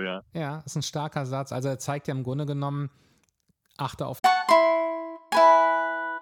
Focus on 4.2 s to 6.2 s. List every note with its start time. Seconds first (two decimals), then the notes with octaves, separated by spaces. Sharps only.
4.24 F#5 A5 C#6
4.49 E4 C6
5.32 E4 B4 G#5